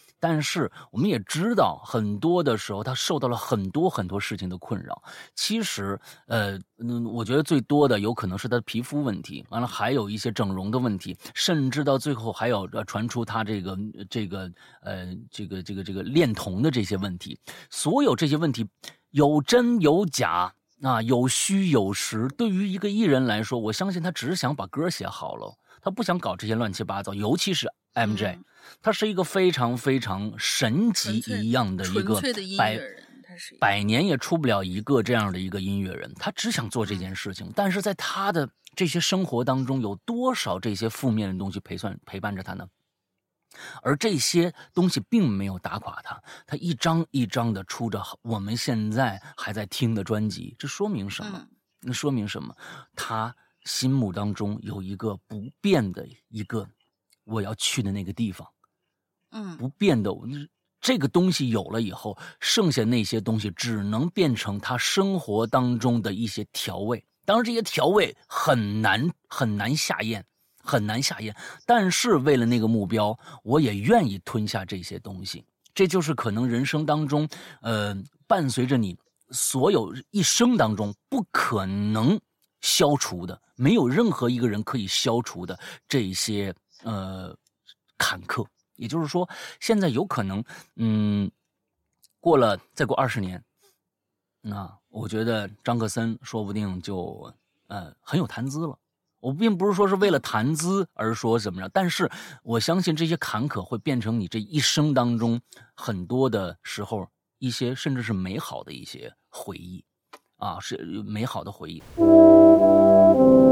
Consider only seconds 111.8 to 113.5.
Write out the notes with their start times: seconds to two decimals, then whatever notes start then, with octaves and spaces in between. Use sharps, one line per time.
111.99 G2 G3 E4
112.57 G2 G3 E4
113.14 D2 C3 E3 G3 C4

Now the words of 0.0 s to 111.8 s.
但是我们也知道，很多的时候他受到了很多很多事情的困扰。其实，呃，嗯，我觉得最多的有可能是他的皮肤问题，完了还有一些整容的问题，甚至到最后还有传出他这个这个呃这个这个这个恋童的这些。些问题，所有这些问题有真有假啊，有虚有实。对于一个艺人来说，我相信他只是想把歌写好了，他不想搞这些乱七八糟。尤其是 MJ，他是一个非常非常神级一样的一个百百年也出不了一个这样的一个音乐人。他只想做这件事情，但是在他的这些生活当中，有多少这些负面的东西陪算陪伴着他呢？而这些东西并没有打垮他，他一张一张的出着我们现在还在听的专辑，这说明什么？那说明什么？他心目当中有一个不变的一个我要去的那个地方，嗯，不变的。这个东西有了以后，剩下那些东西只能变成他生活当中的一些调味。当然，这些调味很难很难下咽。很难下咽，但是为了那个目标，我也愿意吞下这些东西。这就是可能人生当中，呃，伴随着你所有一生当中不可能消除的，没有任何一个人可以消除的这些呃坎坷。也就是说，现在有可能，嗯，过了再过二十年，那我觉得张克森说不定就呃很有谈资了。我并不是说是为了谈资而说怎么着，但是我相信这些坎坷会变成你这一生当中很多的时候一些甚至是美好的一些回忆，啊，是美好的回忆。